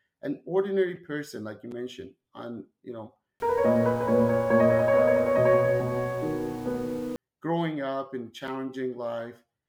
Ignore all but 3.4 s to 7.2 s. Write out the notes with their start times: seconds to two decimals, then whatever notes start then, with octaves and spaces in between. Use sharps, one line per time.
3.42 A#4
3.49 B4
3.58 C#5
3.64 A#2 D#5
3.86 B4
4.01 B4
4.07 A#2 C#5
4.29 C#5
4.50 A#2 C#5
4.60 D#5
4.70 C#5
4.79 D#5
4.88 C#5
4.94 B3 D#5
5.07 C#5
5.16 D#5
5.26 C#5
5.36 B2 D#5
5.45 C#5
5.80 B2
6.22 D#3
6.66 B3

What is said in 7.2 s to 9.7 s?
growing up in challenging life,